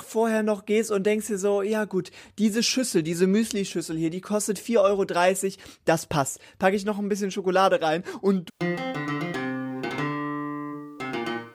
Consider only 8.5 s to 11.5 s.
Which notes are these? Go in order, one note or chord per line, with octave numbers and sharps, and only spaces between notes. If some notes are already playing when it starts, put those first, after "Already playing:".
F3
C4
D3
D3
F3
C3
A#2
C3
D3
C3
A#2
A#2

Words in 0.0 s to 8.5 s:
vorher noch gehst und denkst dir so, ja gut, diese Schüssel, diese Müsli-Schüssel hier, die kostet 4,30 Euro, das passt. Packe ich noch ein bisschen Schokolade rein und